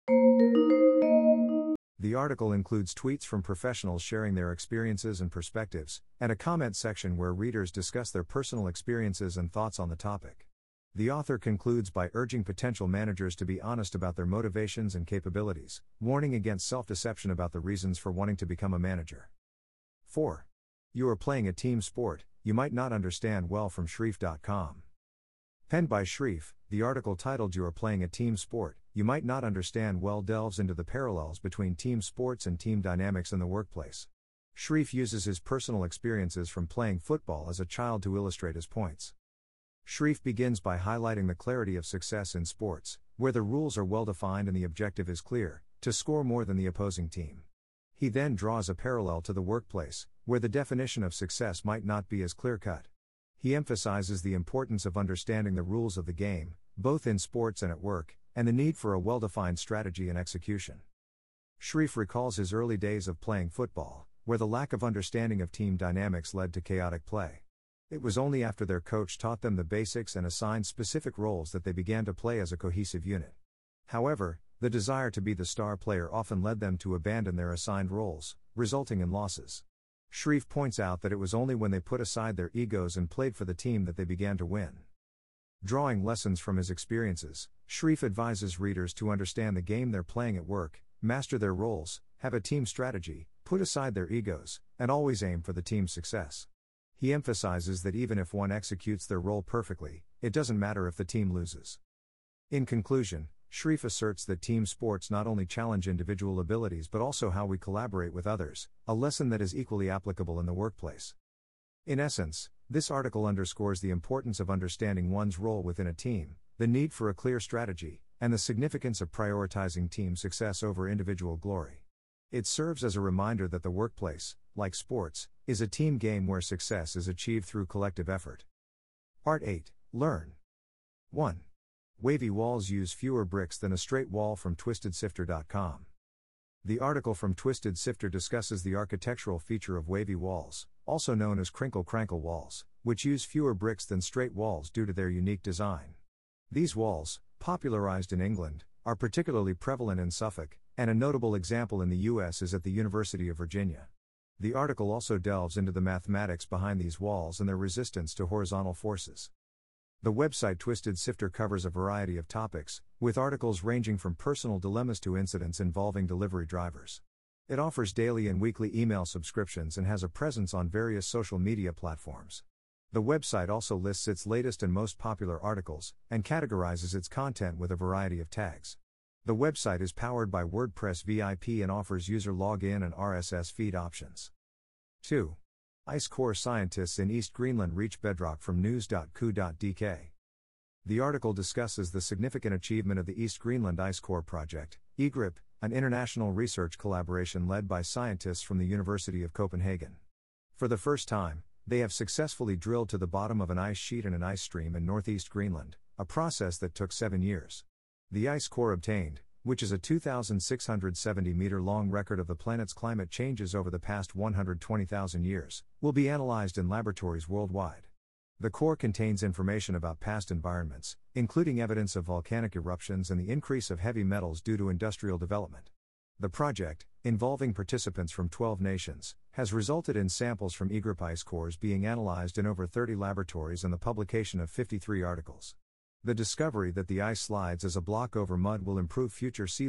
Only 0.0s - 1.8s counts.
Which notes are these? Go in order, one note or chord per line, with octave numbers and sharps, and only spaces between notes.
A#3 C5
A#4
D#4
C5
A#3 D#5
D#4